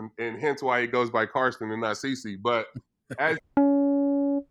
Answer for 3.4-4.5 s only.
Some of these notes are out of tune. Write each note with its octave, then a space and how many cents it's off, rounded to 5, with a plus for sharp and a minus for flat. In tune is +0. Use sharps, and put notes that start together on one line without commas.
C#4 +25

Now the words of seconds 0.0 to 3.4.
and, and hence why he goes by Carsten and not CC. But as